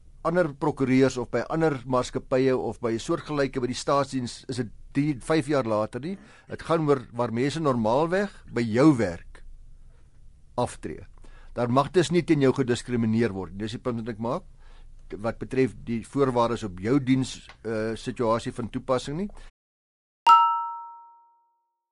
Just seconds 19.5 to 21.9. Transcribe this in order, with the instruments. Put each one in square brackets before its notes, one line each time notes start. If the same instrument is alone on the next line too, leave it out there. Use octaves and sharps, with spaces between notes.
[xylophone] A#5 E6